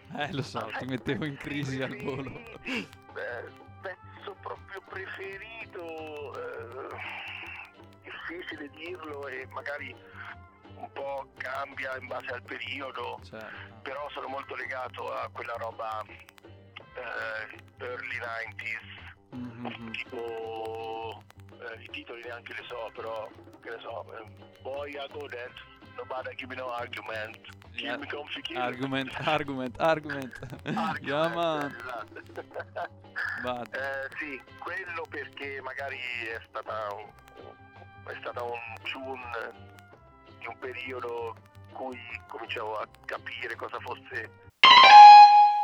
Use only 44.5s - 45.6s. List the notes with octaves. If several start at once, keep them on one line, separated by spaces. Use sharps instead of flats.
C6
B5
C6
G5
G#5